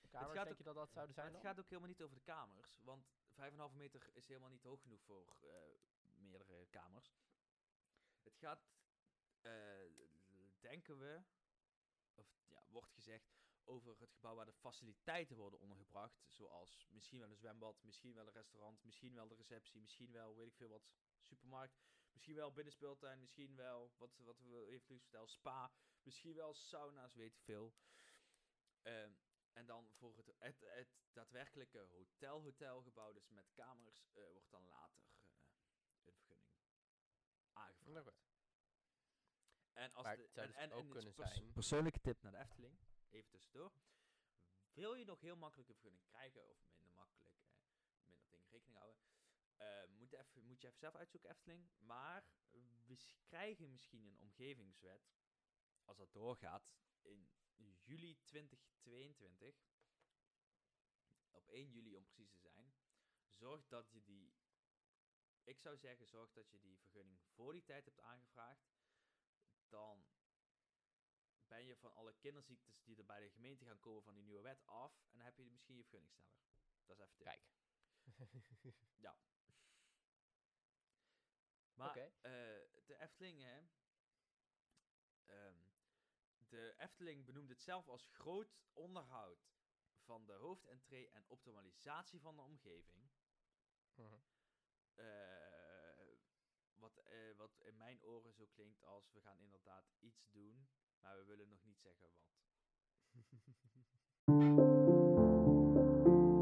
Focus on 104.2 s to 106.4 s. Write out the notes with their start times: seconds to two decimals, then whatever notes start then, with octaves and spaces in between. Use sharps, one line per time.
104.28 D3
104.58 C4
104.87 F3
105.17 D2
105.46 D3
105.76 C4
106.05 F3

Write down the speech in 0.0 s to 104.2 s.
kamers gaat denk ook- je dat dat zouden zijn het dan? gaat ook helemaal niet over de kamers. Want 5,5 meter is helemaal niet hoog genoeg voor eh, meerdere kamers. Het gaat, eh, denken we, of ja, wordt gezegd, over het gebouw waar de faciliteiten worden ondergebracht. Zoals misschien wel een zwembad, misschien wel een restaurant, misschien wel de receptie, misschien wel, weet ik veel wat, supermarkt. Misschien wel binnenspeeltuin, misschien wel, wat, wat we even vertellen, spa. Misschien wel sauna's, weet ik veel. Ehm, en dan voor het, het, het daadwerkelijke hotel-hotelgebouw, dus met kamers, eh, wordt dan later eh, een vergunning aangevraagd. Oké. En als Maar de, het zou en, dus en, ook en kunnen pers- zijn- Persoonlijke tip naar de Efteling, even tussendoor. Wil je nog heel makkelijk een vergunning krijgen, of minder makkelijk, eh, minder dingen rekening houden, eh, moet, even, moet je even zelf uitzoeken, Efteling. Maar we krijgen misschien een omgevingswet, als dat doorgaat, in juli 2022. Op 1 juli om precies te zijn. Zorg dat je die. Ik zou zeggen, zorg dat je die vergunning voor die tijd hebt aangevraagd. Dan ben je van alle kinderziektes die er bij de gemeente gaan komen van die nieuwe wet af. En dan heb je misschien je vergunning sneller. Dat is even tip. Kijk. Maar eh, de Efteling, hè. ehm, de Efteling benoemde het zelf als groot onderhoud van de hoofdentree en optimalisatie van de omgeving. Mhm. Eh, wat, eh, wat in mijn oren zo klinkt als we gaan inderdaad iets doen, maar we willen nog niet zeggen wat.